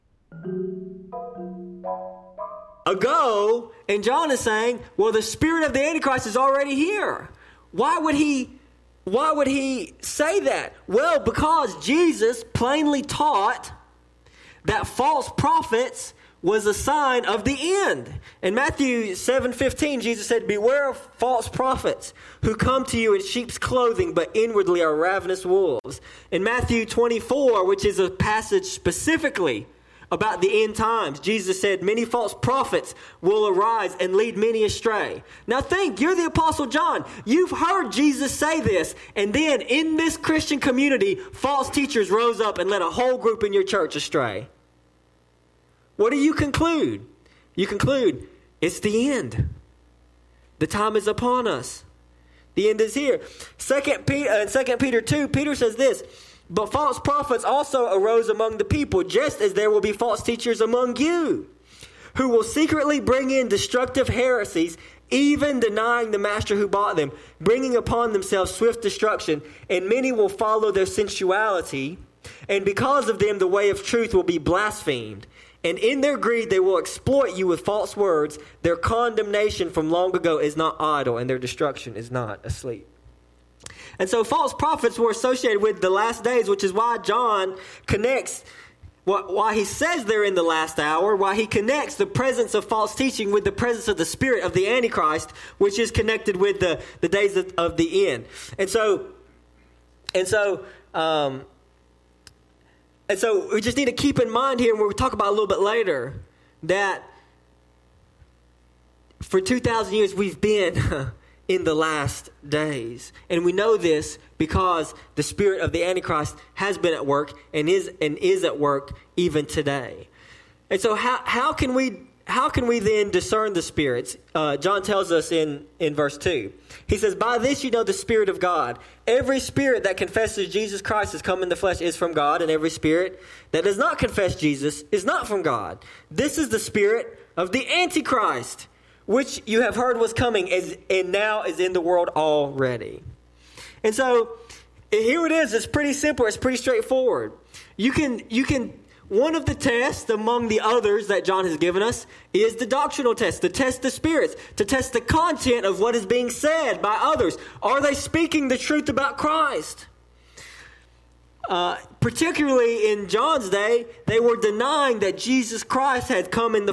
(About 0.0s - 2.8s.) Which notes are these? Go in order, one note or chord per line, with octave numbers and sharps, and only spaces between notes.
E3
F#3 A3 F#4 G4
A#4 B4 E5 F5 B5 D#6
F#3 F4
C#5 E5 F#5 A5 B5
D#5 E5 B5 C6 D6 D#6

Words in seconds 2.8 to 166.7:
ago, and John is saying, well, the spirit of the Antichrist is already here. Why would he why would he say that? Well, because Jesus plainly taught that false prophets was a sign of the end. In Matthew 7:15, Jesus said, "Beware of false prophets who come to you in sheep's clothing, but inwardly are ravenous wolves." In Matthew 24, which is a passage specifically about the end times. Jesus said, Many false prophets will arise and lead many astray. Now think, you're the Apostle John. You've heard Jesus say this, and then in this Christian community, false teachers rose up and led a whole group in your church astray. What do you conclude? You conclude, it's the end. The time is upon us. The end is here. Second Peter, uh, 2 Peter 2, Peter says this but false prophets also arose among the people, just as there will be false teachers among you, who will secretly bring in destructive heresies, even denying the master who bought them, bringing upon themselves swift destruction. And many will follow their sensuality, and because of them, the way of truth will be blasphemed. And in their greed, they will exploit you with false words. Their condemnation from long ago is not idle, and their destruction is not asleep. And so false prophets were associated with the last days, which is why John connects, why he says they're in the last hour, why he connects the presence of false teaching with the presence of the spirit of the Antichrist, which is connected with the, the days of, of the end. And so, and so, um, and so we just need to keep in mind here, and we'll talk about a little bit later, that for 2,000 years we've been in the last days. And we know this because the spirit of the Antichrist has been at work and is and is at work even today. And so how, how can we how can we then discern the spirits? Uh, John tells us in, in verse 2. He says, By this you know the Spirit of God. Every spirit that confesses Jesus Christ has come in the flesh is from God, and every spirit that does not confess Jesus is not from God. This is the spirit of the Antichrist which you have heard was coming is, and now is in the world already. And so here it is. It's pretty simple. It's pretty straightforward. You can you can one of the tests among the others that John has given us is the doctrinal test, to test the spirits, to test the content of what is being said by others. Are they speaking the truth about Christ? Uh, particularly in John's day, they were denying that Jesus Christ had come in the